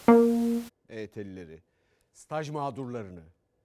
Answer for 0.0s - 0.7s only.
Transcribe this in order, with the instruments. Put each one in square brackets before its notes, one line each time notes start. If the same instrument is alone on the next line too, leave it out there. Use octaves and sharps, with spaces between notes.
[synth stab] A#3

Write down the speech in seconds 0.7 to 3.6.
EYT'lileri, staj mağdurlarını.